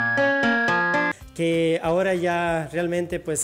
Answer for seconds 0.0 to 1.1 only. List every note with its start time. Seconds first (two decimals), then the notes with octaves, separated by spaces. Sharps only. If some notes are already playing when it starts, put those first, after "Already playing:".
Already playing: A#2 G#6
0.17 C#4
0.43 A#3
0.68 F3
0.94 D4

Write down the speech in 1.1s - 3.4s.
que ahora ya realmente pues